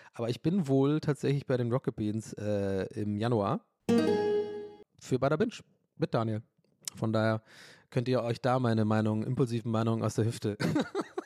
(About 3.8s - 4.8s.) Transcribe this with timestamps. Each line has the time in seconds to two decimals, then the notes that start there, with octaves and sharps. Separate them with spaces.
3.89 A#3
3.98 D#4
4.07 G#4